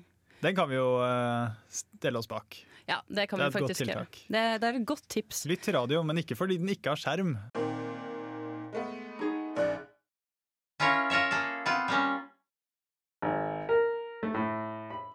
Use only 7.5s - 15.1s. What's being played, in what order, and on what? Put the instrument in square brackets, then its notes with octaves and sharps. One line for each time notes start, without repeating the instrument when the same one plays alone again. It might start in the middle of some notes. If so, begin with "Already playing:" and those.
[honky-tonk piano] A#2 D#3 C4
G#3 A3 B3
[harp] D#4 G#4
[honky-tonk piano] A#1 C#3 F#6 [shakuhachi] D5
[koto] C#4 E4 F4 A#4 C#5
F4 A#4 C#5 E5
A#3 G#4 A4
B3 C4 F4
G3 A#3 C#4
[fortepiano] G#1
A#4
A3
A2
B5